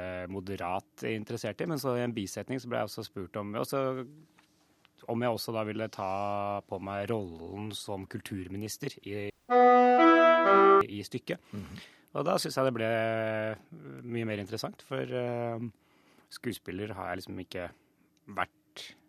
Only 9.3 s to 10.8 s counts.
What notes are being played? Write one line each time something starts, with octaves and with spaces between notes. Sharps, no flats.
B3
E4
G3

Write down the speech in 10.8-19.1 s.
i stykket. Mm -hmm. Og da syns jeg det ble mye mer interessant, for uh, skuespiller har jeg liksom ikke vært